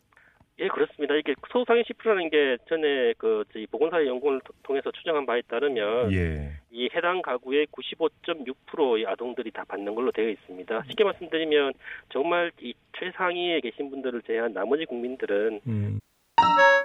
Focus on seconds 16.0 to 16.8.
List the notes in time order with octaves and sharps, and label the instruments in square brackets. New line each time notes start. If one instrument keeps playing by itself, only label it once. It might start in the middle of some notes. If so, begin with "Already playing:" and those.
[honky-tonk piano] A#5 E6
[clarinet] C#5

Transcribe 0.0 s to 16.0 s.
예, 그렇습니다. 이게 소상위 10%라는 게 전에 그 보건사회 통- 통해서 추정한 바에 따르면 예. 이 해당 가구의 95.6%의 아동들이 다 받는 걸로 되어 있습니다. 쉽게 말씀드리면 정말 이 최상위에 계신 분들을 제외한 나머지 국민들은 음.